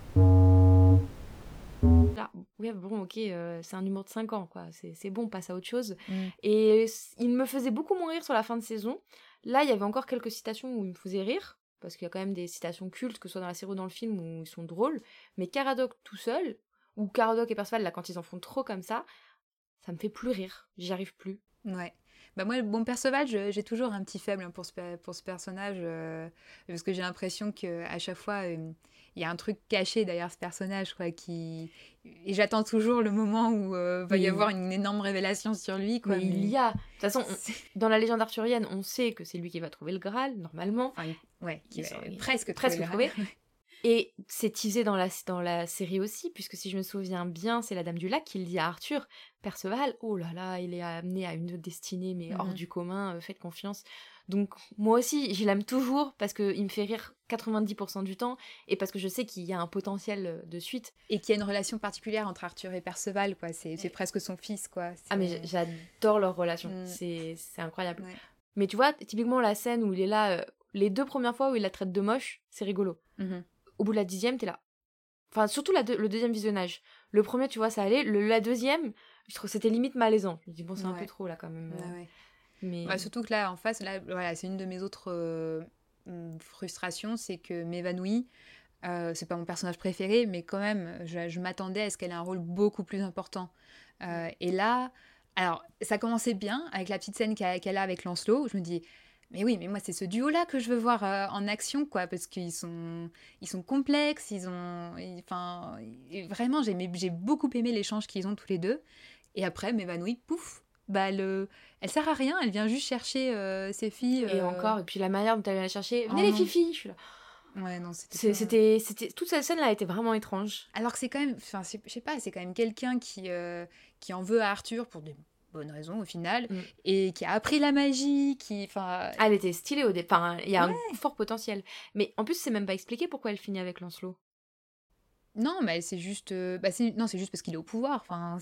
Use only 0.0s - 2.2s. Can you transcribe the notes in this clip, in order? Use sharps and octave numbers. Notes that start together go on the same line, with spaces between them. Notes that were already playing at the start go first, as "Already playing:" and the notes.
F#2
E2